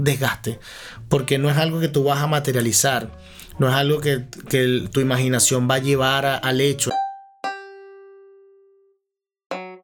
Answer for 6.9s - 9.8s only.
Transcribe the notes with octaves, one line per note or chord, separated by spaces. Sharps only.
G5
G4
F#3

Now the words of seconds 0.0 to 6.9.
desgaste, porque no es algo que tú vas a materializar no es algo que, tu imaginación va a llevar al hecho.